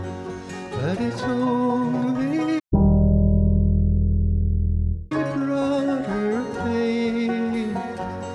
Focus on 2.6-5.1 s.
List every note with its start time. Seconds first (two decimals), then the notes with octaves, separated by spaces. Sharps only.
2.73 E1 D#3 G3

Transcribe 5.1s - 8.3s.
brought her pain.